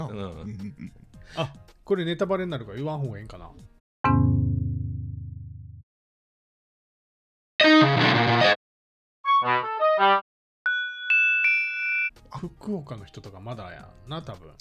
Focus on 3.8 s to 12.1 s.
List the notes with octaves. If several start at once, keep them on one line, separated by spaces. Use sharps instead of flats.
E2 G#2 C3 D#3 B3 C#4
D#4 D#5
C#3
B1 D3
A#2
A#2
C5 D#5
C#6
B2
A4
D#5
G3
F#6
E7
D7